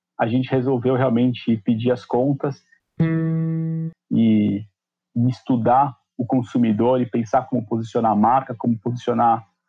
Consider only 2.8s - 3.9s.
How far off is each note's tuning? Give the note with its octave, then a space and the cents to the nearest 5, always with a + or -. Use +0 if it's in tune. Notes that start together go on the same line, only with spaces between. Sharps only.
E3 -30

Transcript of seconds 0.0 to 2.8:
a gente resolveu realmente pedir as contas